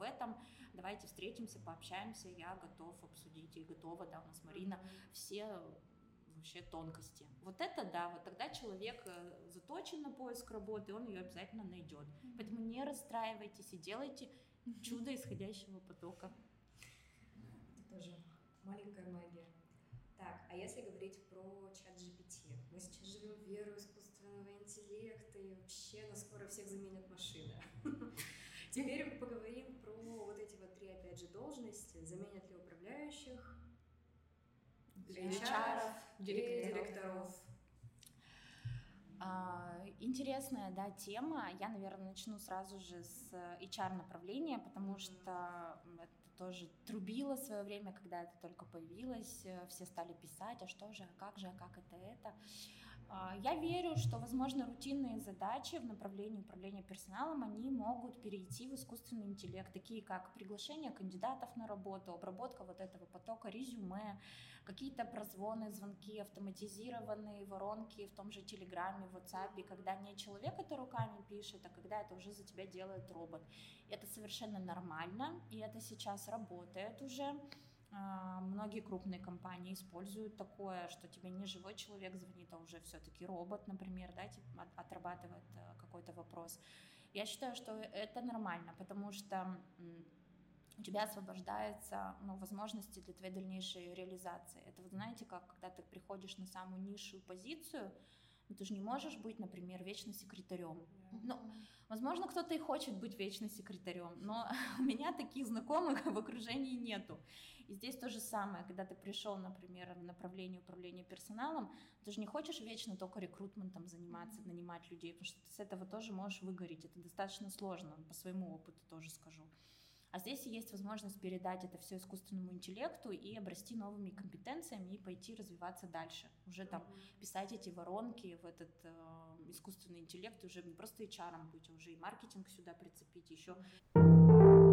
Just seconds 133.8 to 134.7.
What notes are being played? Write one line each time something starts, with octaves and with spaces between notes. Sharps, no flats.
G2 E3 A#4
A4
G4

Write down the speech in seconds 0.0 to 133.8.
этом. Давайте встретимся, пообщаемся, я готов обсудить и готова, да, у нас Марина, все вообще тонкости. Вот это да, вот тогда человек э, заточен на поиск работы, он ее обязательно найдет. Поэтому не расстраивайтесь и делайте чудо исходящего потока тоже маленькая магия. Так, а если говорить про чат GPT? Мы сейчас живем в веру искусственного интеллекта, и вообще нас скоро всех заменят машины. Теперь поговорим про вот эти вот три, опять же, должности. Заменят ли управляющих, HR, директоров. А, интересная, да, тема. Я, наверное, начну сразу же с HR направления, потому что тоже трубила в свое время, когда это только появилось, э, все стали писать, а что же, а как же, а как это это. А, я верю, что, возможно, рутинные задачи в направлении управления персоналом, они могут перейти в искусственный интеллект, такие как приглашение кандидатов на работу, обработка вот этого потока резюме, какие-то прозвоны, звонки, автоматизированные воронки в том же Телеграме, WhatsApp, когда не человек это руками пишет, а когда это уже за тебя делает робот. Это совершенно нормально, и это сейчас работает уже. А, многие крупные компании используют такое, что тебе не живой человек звонит, а уже все-таки робот, например, да, типа, отрабатывает э, какой-то вопрос. Я считаю, что это нормально, потому что у тебя освобождается ну, возможности для твоей дальнейшей реализации. Это вот знаете, как когда ты приходишь на самую низшую позицию, ну, ты же не можешь быть, например, вечно секретарем. Ну, возможно, кто-то и хочет быть вечно секретарем, но у меня таких знакомых в окружении нету. И здесь то же самое, когда ты пришел, например, в направление управления персоналом, ты же не хочешь вечно только рекрутментом заниматься, нанимать людей, потому что ты с этого тоже можешь выгореть. Это достаточно сложно, по своему опыту тоже скажу. А здесь есть возможность передать это все искусственному интеллекту и обрасти новыми компетенциями и пойти развиваться дальше. Уже там писать эти воронки в этот э, искусственный интеллект, уже не просто HR быть, а уже и маркетинг сюда прицепить, еще